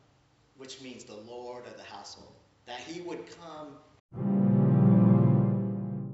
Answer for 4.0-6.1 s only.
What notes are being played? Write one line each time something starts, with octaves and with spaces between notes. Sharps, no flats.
A#2 C#3 E3 F3 G3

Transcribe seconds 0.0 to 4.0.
which means the Lord of the household. That he would come